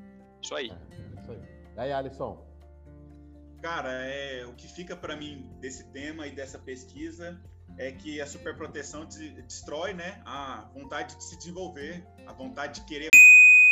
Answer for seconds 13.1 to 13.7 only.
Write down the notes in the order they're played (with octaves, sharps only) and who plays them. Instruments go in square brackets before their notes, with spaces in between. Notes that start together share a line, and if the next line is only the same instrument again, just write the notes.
[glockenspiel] D#7